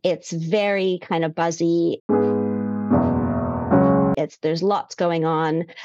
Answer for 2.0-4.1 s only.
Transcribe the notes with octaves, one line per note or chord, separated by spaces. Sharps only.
G#2 G#3 B3 G#4
F#1 E2 B2
C#2 C#3 F#3 C#4 F#4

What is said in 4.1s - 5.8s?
It's there's lots going on,